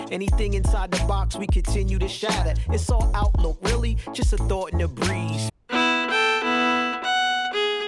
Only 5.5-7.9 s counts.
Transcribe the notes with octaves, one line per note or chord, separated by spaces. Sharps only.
B3 E4
A4 G5
B3 E4
F#5
G#4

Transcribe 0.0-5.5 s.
Anything inside the box, we continue to shatter. It's all outlook, really, just a thought in the breeze.